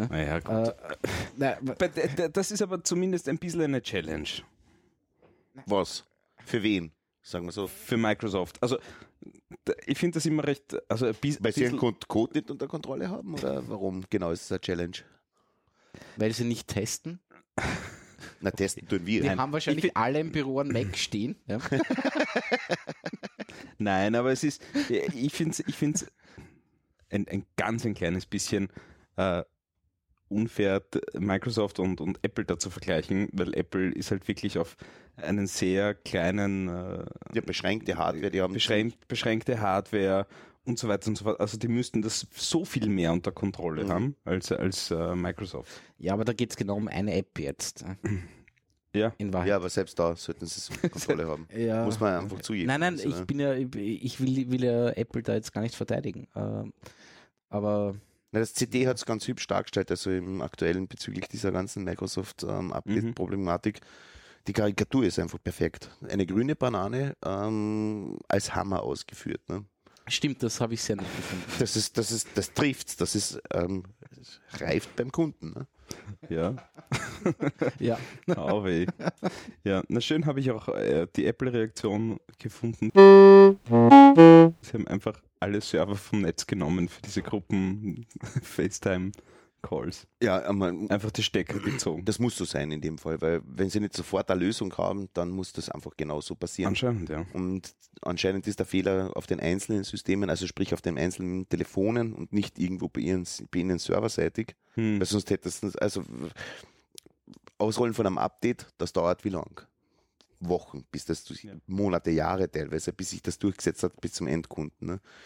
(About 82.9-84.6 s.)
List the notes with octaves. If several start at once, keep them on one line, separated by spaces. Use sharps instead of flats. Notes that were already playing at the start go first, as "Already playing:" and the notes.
G3
A#2
C#4
E3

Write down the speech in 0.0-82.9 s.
Ne? naja, gut. Äh, na, Das ist aber zumindest ein bisschen eine Challenge Was? Für wen? Sagen wir so. für Microsoft. Also ich finde das immer recht, also Weil sie ihren Code Code nicht unter Kontrolle haben oder warum? Genau, ist es eine Challenge. weil sie nicht testen. Na, testen tun wir. Wir haben wahrscheinlich find- alle im Büro an Mac stehen. Ja? Nein, aber es ist, ich finde es ich find's ein, ein ganz ein kleines bisschen äh, unfair, Microsoft und, und Apple da zu vergleichen, weil Apple ist halt wirklich auf einen sehr kleinen, äh, Ja, beschränkte Hardware, die haben beschränkt, beschränkte Hardware und so weiter und so fort. Also die müssten das so viel mehr unter Kontrolle Mhm. haben als, als äh, Microsoft. Ja, aber da geht's genau um eine App jetzt. Ja. In Wahrheit. Ja, aber selbst da sollten sie es unter Kontrolle haben. Ja. Muss man einfach zugeben. Nein, nein, Also, ich ne? bin ja, ich will, will ja Apple da jetzt gar nicht verteidigen. Ähm, aber Na, das CD hat es ganz hübsch dargestellt, also im aktuellen bezüglich dieser ganzen Microsoft ähm, Update-Problematik. Die Karikatur ist einfach perfekt. Eine grüne Banane ähm, als Hammer ausgeführt. Ne? Stimmt, das habe ich sehr nett gefunden. Das ist, das ist, das trifft's. Das ist ähm, reift beim Kunden. Ne? Ja. Ja, Oh weh. Ja, na schön habe ich auch äh, die Apple-Reaktion gefunden.